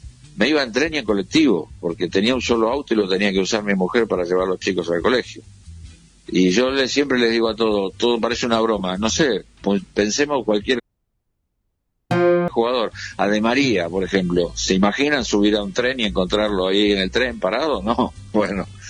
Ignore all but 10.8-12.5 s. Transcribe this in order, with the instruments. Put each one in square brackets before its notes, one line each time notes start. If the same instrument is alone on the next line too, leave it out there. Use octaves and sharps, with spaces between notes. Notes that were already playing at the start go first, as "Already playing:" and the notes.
[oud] F3